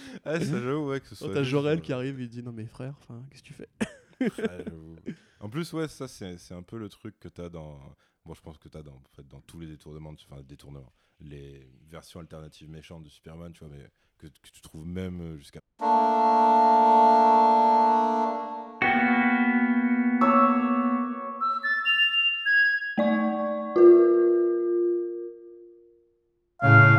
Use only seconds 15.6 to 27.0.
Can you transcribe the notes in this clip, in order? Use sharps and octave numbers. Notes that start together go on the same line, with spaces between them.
A3 A#3 D4
A#3 B3 F#4 G5
C#5 D6 E6
E6
A6
F7
G#6
A3 D5 C#6
F4 A#4
A2 C#3 F5